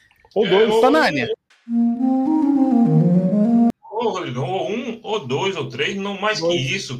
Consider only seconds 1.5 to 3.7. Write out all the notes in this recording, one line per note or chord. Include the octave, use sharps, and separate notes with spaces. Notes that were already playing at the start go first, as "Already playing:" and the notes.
A#3
C4
D#4
C#4
C4
A#3
D#3
F3
F#3
G#3
A#3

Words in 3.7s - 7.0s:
Ou, ou um, ou dois, ou três, não mais dois. que isso.